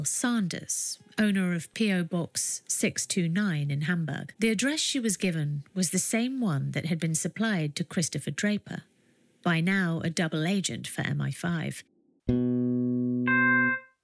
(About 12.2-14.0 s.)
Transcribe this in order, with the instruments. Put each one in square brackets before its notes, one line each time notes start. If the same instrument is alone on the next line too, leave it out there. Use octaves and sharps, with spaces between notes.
[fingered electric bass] B2
[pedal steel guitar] C5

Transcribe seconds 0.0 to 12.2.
Sanders, owner of P.O. Box 629 in Hamburg. The address she was given was the same one that had been supplied to Christopher Draper, by now a double agent for MI5.